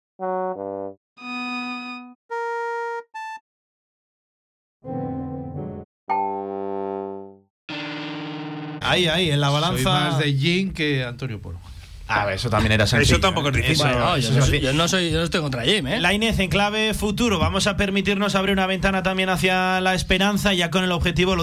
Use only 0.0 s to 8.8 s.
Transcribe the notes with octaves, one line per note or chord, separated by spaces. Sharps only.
F#3
G2
B3 D#6
A#4
A5
F1 A2 D3 B3 C4
F1 F2 A2 D3 F#3 G#3
G2 G5 A5
D#3 D4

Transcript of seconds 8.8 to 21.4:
Ahí, ahí, en la balanza. Soy más de Jim que Antonio Polo. A ver, eso también era sencillo. Eso tampoco es difícil. Bueno, yo, eso no soy, yo no soy- yo no estoy contra Jim, ¿eh? Lainez en clave futuro. Vamos a permitirnos abrir una ventana también hacia la esperanza, ya con el objetivo, lo